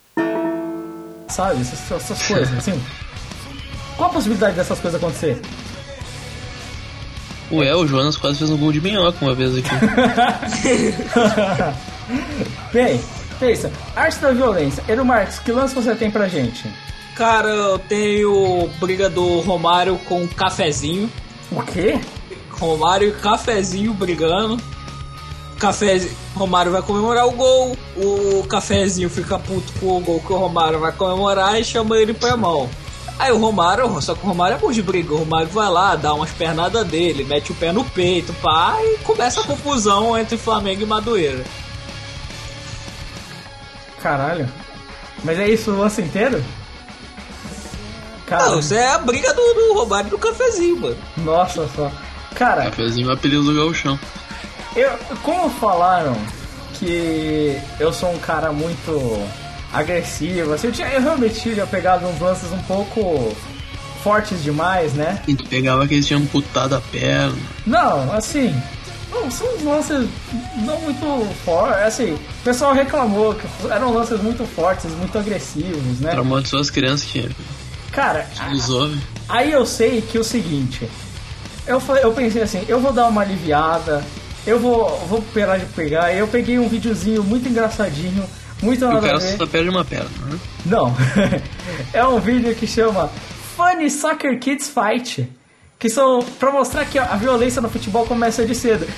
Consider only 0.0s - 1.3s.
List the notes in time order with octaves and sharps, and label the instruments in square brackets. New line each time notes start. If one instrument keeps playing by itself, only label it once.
[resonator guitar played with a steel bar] F2 E3 A3 [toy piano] E4
[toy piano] F4
E4